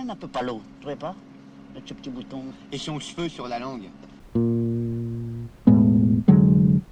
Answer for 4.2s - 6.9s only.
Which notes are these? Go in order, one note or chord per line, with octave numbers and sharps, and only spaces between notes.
A#2
E1 A2 G#3 B3
F1 D3 F#3 G#3